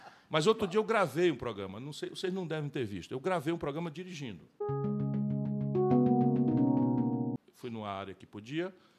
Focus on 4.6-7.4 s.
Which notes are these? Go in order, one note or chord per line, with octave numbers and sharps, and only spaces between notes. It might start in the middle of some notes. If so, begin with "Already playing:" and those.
Already playing: G#4
C#3
G#3
C#3
G#3
C#3
G#3
C#3
G#3 F#4
C#3 B3
G#3 A#3
C#3 A#3
A#3 B3
B2 D#4
C#4
A#3
B3
B2
A#3
B2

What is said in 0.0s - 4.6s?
Mas outro dia eu gravei um programa, não sei, vocês não devem ter visto. Eu gravei um programa dirigindo.